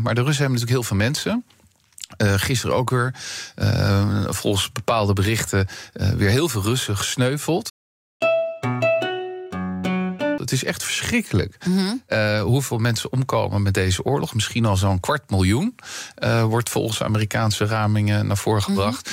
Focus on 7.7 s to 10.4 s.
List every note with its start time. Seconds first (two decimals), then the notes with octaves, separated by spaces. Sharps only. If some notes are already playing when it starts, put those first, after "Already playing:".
8.22 E5
8.63 B2
8.82 E5
9.02 F#4
9.52 F#2
9.85 F#3
10.20 D4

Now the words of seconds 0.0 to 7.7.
Maar de Russen hebben natuurlijk heel veel mensen. Uh, gisteren ook weer, uh, volgens bepaalde berichten, uh, weer heel veel Russen gesneuveld.